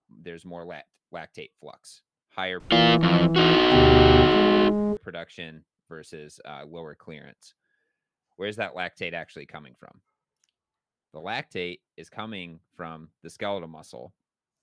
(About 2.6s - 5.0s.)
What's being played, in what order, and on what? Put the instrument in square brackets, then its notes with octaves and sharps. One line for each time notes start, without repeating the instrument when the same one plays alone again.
[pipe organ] E3 [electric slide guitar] A#3 F4
[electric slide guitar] F2
D#4 F#4
[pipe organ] D2 B2 G4
G#3